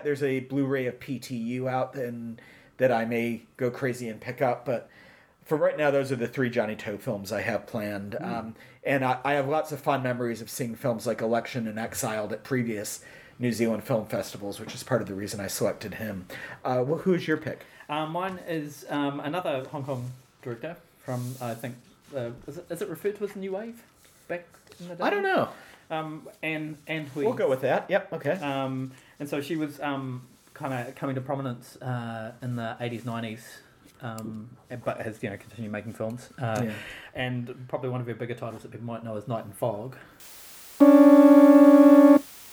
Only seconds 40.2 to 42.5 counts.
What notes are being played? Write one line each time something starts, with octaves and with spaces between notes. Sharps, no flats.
C#4 D4